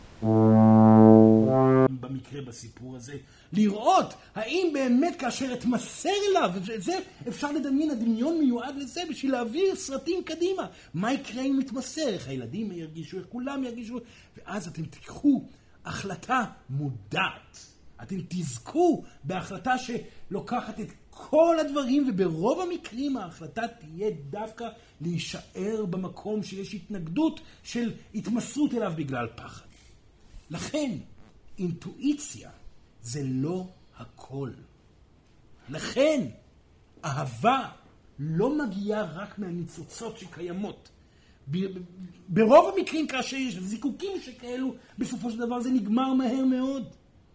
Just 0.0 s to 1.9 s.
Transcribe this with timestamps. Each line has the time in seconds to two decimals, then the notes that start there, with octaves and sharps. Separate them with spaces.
0.23 A2
1.41 C3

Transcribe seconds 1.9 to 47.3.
במקרה בסיפור הזה, לראות האם באמת כאשר אתמסר אליו, וזה אפשר לדמיין, הדמיון מיועד לזה בשביל להעביר סרטים קדימה. מה יקרה אם נתמסר? איך הילדים ירגישו, איך כולם ירגישו, ואז אתם תיקחו החלטה מודעת. אתם תזכו בהחלטה שלוקחת את כל הדברים, וברוב המקרים ההחלטה תהיה דווקא להישאר במקום שיש התנגדות של התמסרות אליו בגלל פחד. לכן, אינטואיציה זה לא הכל. לכן, אהבה לא מגיעה רק מהניצוצות שקיימות. ברוב המקרים כאשר יש זיקוקים שכאלו, בסופו של דבר זה נגמר מהר מאוד.